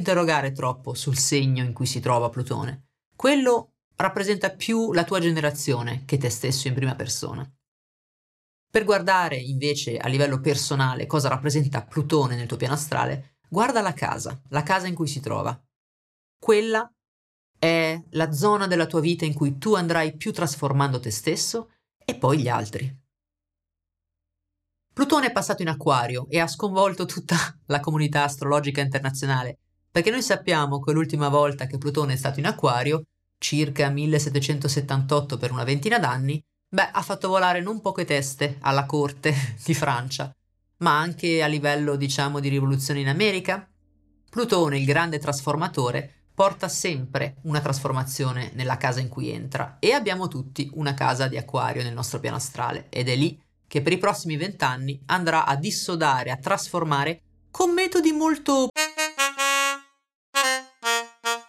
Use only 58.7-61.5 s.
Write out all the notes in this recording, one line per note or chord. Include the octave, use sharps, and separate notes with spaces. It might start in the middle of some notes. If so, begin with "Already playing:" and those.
D#4
D#4
C#4
C#4
C#4
C4
A#3
A#3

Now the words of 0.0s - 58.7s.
interrogare troppo sul segno in cui si trova Plutone. Quello rappresenta più la tua generazione che te stesso in prima persona. Per guardare invece a livello personale cosa rappresenta Plutone nel tuo piano astrale, guarda la casa, la casa in cui si trova. Quella è la zona della tua vita in cui tu andrai più trasformando te stesso e poi gli altri. Plutone è passato in acquario e ha sconvolto tutta la comunità astrologica internazionale, perché noi sappiamo che l'ultima volta che Plutone è stato in acquario circa 1778 per una ventina d'anni, beh, ha fatto volare non poche teste alla corte di Francia, ma anche a livello, diciamo, di rivoluzione in America. Plutone, il grande trasformatore, porta sempre una trasformazione nella casa in cui entra e abbiamo tutti una casa di acquario nel nostro piano astrale ed è lì che per i prossimi vent'anni andrà a dissodare, a trasformare con metodi molto